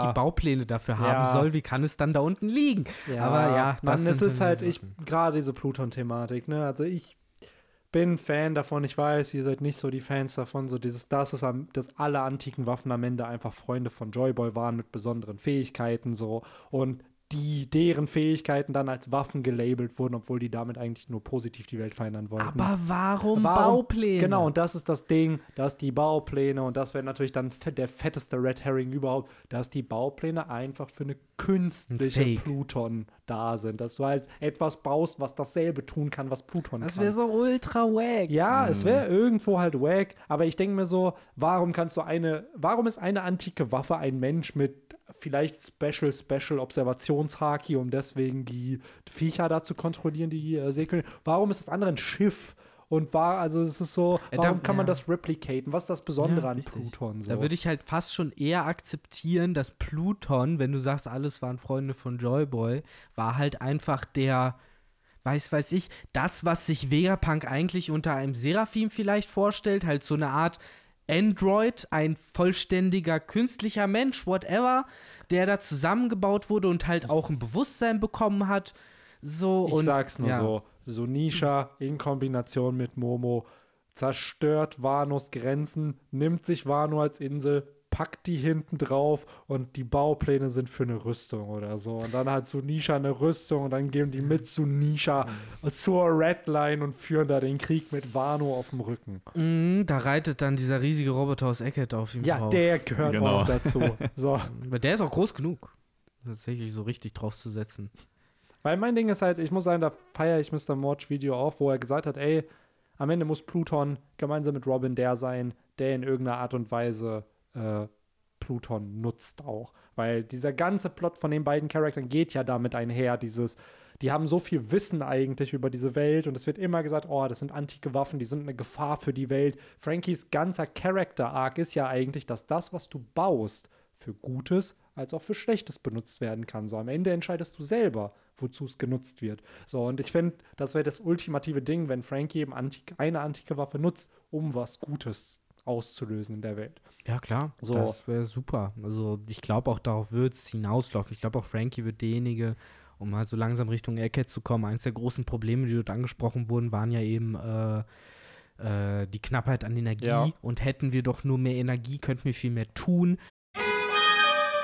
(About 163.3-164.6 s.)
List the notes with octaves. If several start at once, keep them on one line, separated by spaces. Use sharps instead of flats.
G#4 B4
G#5 D#6 G6 G#6 A#6
D5